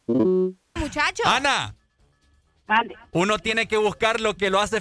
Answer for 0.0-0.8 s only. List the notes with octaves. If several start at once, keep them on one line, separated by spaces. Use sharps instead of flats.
A#2
C3
A2
F#3